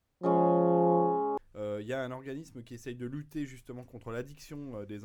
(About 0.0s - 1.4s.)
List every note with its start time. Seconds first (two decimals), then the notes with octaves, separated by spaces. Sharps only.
0.23 C#3 F3 G#3 C#4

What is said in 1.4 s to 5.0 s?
euh, il y a un organisme qui essaye de lutter justement contre l'addiction euh, des